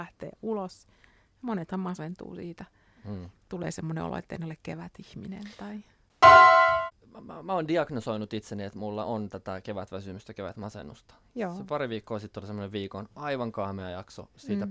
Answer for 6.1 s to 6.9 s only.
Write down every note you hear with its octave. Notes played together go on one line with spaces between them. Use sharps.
E5 F#5 C6 F6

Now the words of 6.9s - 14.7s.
mä, mä oon diagnosoinut itseni, että mulla on tätä kevätväsymystä, kevätmasennusta. Joo. Se pari viikkoa sitten oli semmoinen viikon aivan kaamea jakso, siitä mm.